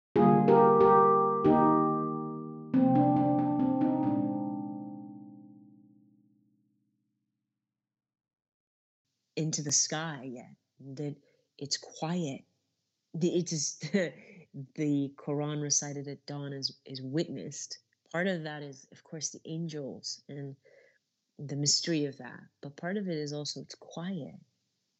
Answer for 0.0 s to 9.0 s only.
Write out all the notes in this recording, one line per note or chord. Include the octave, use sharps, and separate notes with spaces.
D3 G3 A#3 F4 G#4
G4 A#4
G4 A#4
D#3 A#3 D#4 G4
C3 F3 A#3 C4
D4
D4
D4
C4
C4 D#4
A#2 G#3 C4 D4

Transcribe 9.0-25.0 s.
into the sky yet. That it's quiet. It is the Quran recited at dawn is is witnessed. Part of that is, of course, the angels and the mystery of that. But part of it is also it's quiet.